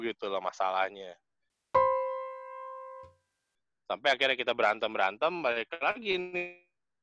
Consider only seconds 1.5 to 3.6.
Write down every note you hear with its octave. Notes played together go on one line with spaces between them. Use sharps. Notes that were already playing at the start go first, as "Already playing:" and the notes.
C5 B5 C6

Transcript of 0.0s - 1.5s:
gitu loh masalahnya.